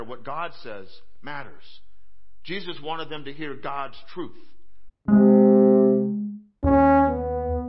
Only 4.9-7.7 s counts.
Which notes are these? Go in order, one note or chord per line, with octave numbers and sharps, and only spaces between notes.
C3 G#3
D#2 C#4
B3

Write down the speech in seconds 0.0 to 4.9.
What God says matters. Jesus wanted them to hear God's truth.